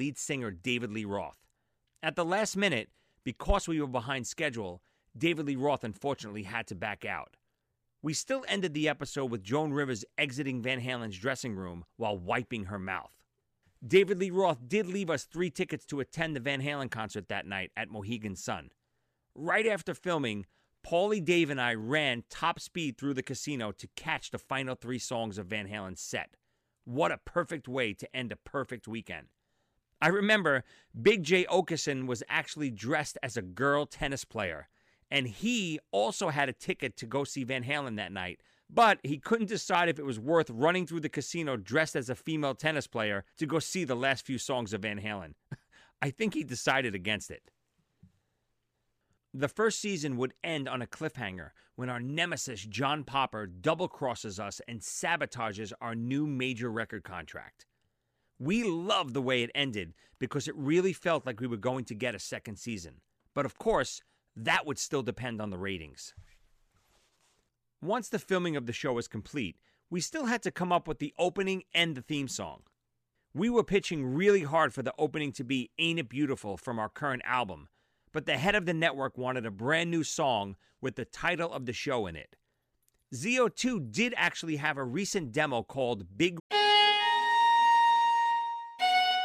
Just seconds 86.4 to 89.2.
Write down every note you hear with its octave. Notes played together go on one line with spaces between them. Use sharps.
G#4
A#5
F#5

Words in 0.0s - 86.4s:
lead singer David Lee Roth. At the last minute, because we were behind schedule, David Lee Roth unfortunately had to back out. We still ended the episode with Joan Rivers exiting Van Halen's dressing room while wiping her mouth. David Lee Roth did leave us three tickets to attend the Van Halen concert that night at Mohegan Sun. Right after filming, Paulie Dave and I ran top speed through the casino to catch the final three songs of Van Halen's set. What a perfect way to end a perfect weekend. I remember Big Jay Oakerson was actually dressed as a girl tennis player, and he also had a ticket to go see Van Halen that night, but he couldn't decide if it was worth running through the casino dressed as a female tennis player to go see the last few songs of Van Halen. I think he decided against it. The first season would end on a cliffhanger when our nemesis John Popper double crosses us and sabotages our new major record contract. We loved the way it ended because it really felt like we were going to get a second season. But of course, that would still depend on the ratings. Once the filming of the show was complete, we still had to come up with the opening and the theme song. We were pitching really hard for the opening to be Ain't It Beautiful from our current album, but the head of the network wanted a brand new song with the title of the show in it. ZO2 did actually have a recent demo called Big